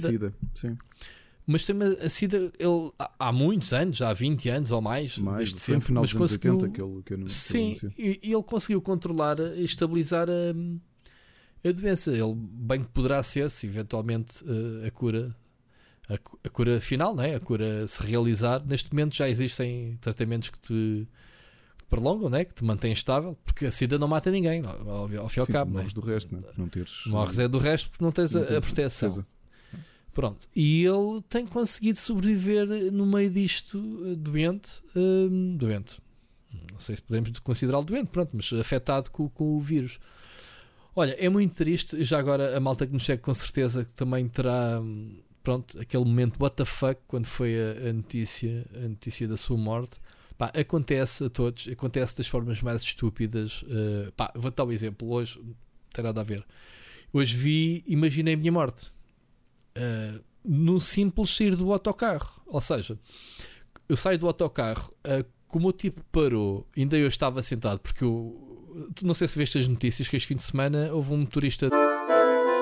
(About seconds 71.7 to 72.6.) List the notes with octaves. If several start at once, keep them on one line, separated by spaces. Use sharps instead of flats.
D4 F4 A4
C4 E4 A4 B4
C4 F4